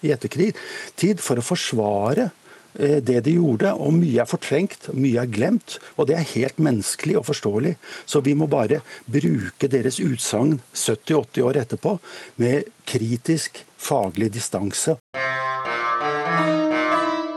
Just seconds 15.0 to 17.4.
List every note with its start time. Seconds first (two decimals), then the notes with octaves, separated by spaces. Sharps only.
15.14 C3
15.65 A#2
16.00 D3
16.25 E3
16.37 D#4
16.71 A#2
16.91 E4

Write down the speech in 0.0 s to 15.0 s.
i etterkrig tid for å forsvare eh, det de gjorde, og mye er fortrengt, mye er glemt, og det er helt menneskelig og forståelig. Så vi må bare bruke deres utsagn 70-80 år etterpå med kritisk faglig distanse